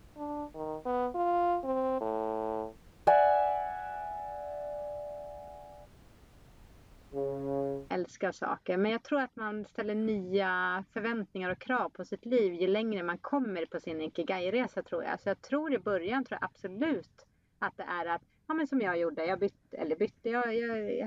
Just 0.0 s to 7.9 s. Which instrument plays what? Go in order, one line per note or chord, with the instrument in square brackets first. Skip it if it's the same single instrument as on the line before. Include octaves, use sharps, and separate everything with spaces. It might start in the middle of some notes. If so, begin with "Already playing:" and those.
[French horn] D4
D#3
B3
F4
C4
A2
[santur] D5 E5 F#5 G#5
[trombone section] C#3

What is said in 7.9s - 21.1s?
älska saker. Men jag tror att man ställer nya förväntningar och krav på sitt liv ju längre man kommer på sin ikigai-resa tror jag. Så jag tror i början tror jag absolut att det är att, ja men som jag gjorde, jag bytte, eller bytte, jag, jag